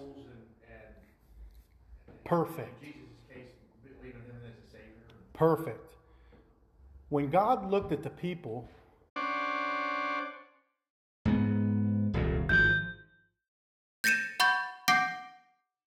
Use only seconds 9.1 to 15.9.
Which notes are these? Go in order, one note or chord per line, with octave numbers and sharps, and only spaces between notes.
C#4 D4 C5 D5 F#5
G#2 B3
D#1 C2 F#2
G#1 D#3 F3 G6
G6 A6 A#6 C#7 D#7 E7
F#5 B5 C#6 G6 A6
F#5 D6 G6 A#6 C7 D7